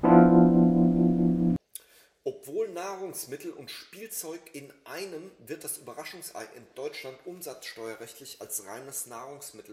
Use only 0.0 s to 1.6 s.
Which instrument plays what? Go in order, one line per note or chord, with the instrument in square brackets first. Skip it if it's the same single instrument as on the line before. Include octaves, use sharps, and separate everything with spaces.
[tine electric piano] F3 B3 D4 E4 F4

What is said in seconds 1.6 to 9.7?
Obwohl Nahrungsmittel und Spielzeug in einem wird das Überraschungsei in Deutschland umsatzsteuerrechtlich als reines Nahrungsmittel